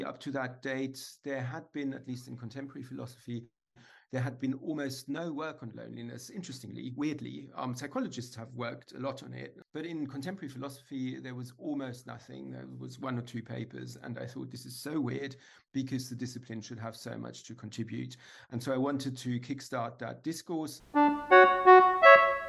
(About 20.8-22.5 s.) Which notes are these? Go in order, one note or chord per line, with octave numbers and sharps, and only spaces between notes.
D4
F#4 C#5 F#5
F#4
C#5 E5